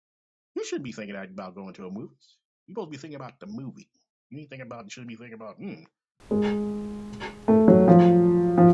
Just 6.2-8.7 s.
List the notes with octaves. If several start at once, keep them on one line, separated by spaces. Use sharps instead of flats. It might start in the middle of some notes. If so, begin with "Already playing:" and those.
G#3
A3
F#3
F3
F3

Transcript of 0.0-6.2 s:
You shouldn't be thinking about going to a movie. You're supposed to be thinking about the movie. You ain't thinking about, you shouldn't be thinking about, hmm,